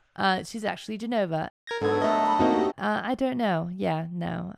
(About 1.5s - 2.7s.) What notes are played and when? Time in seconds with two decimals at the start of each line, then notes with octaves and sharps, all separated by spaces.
1.67 A#4 G#6 A#6
1.81 G#2 D3 F#3 B3 A4 G#6
2.02 A3 A4 A#4 D#5 E5
2.26 B5
2.39 A#3 C4 D#4 F#4
2.55 G4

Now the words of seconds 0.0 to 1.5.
Uh, she's actually Jenova.